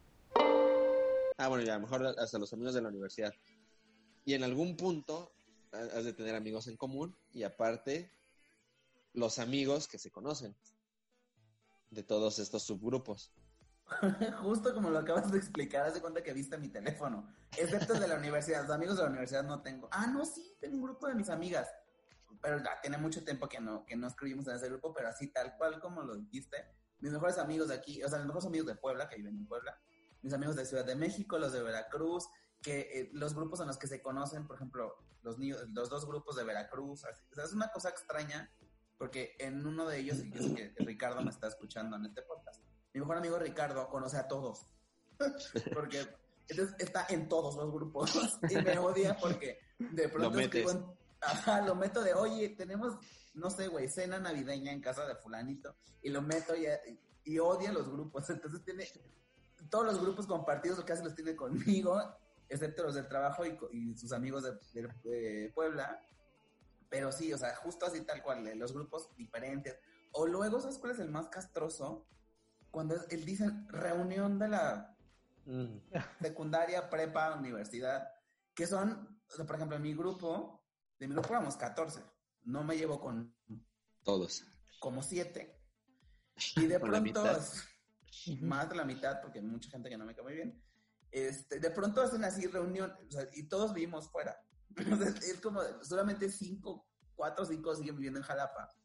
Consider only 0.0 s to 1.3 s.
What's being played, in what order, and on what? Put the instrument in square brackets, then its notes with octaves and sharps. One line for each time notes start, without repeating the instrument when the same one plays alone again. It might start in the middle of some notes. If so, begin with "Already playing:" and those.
[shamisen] D4 A#4 [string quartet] C5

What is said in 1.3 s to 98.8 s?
Ah, bueno, ya a lo mejor hasta los amigos de la universidad. Y en algún punto ha- has de tener amigos en común y aparte los amigos que se conocen de todos estos subgrupos. Justo como lo acabas de explicar, haz de cuenta que viste mi teléfono. Excepto de la universidad. Los amigos de la universidad no tengo. Ah, no, sí, tengo un grupo de mis amigas. Pero ya tiene mucho tiempo que no, que no escribimos en ese grupo, pero así tal cual como lo dijiste. Mis mejores amigos de aquí, o sea, mis mejores amigos de Puebla, que viven en Puebla. Mis amigos de Ciudad de México, los de Veracruz, que eh, los grupos en los que se conocen, por ejemplo, los niños, los dos grupos de Veracruz. así. O sea, es una cosa extraña, porque en uno de ellos, y yo sé que Ricardo me está escuchando en este podcast, mi mejor amigo Ricardo conoce a todos. porque entonces está en todos los grupos y me odia porque de pronto Lo escribo Ajá, lo meto de, oye, tenemos, no sé, güey, cena navideña en casa de fulanito, y lo meto y, y odia los grupos, entonces tiene, todos los grupos compartidos lo casi los tiene conmigo, excepto los del trabajo y, y sus amigos de, de- de Puebla, pero sí, o sea, justo así tal cual, de los grupos diferentes, o luego, ¿sabes cuál es el más castroso? Cuando es- él dice reunión de la secundaria, prepa, universidad, que son, o sea, por ejemplo, en mi grupo, de mi grupo éramos 14, no me llevo con Todos. como 7. Y de pronto, mitad. más de la mitad, porque hay mucha gente que no me cae muy bien, este, de pronto hacen así reunión, y todos vivimos fuera. Es como, solamente 5, 4 o 5 siguen viviendo en Jalapa,